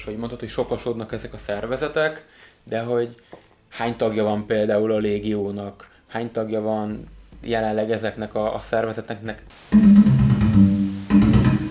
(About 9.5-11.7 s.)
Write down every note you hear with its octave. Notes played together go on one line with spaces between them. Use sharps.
A3
G3
A3
C3
A#2
A#2
A2
G2
G2
A2
A#2
D#3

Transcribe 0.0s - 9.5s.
hogy mondhatod, hogy sokasodnak ezek a szervezetek, de hogy hány tagja van például a légiónak, hány tagja van jelenleg ezeknek a, a szervezeteknek,